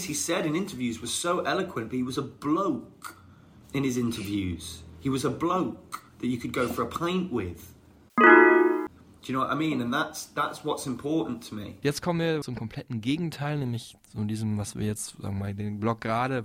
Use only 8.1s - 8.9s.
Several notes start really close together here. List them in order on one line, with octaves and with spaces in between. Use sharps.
A#3 A4 F4 D#4 F#4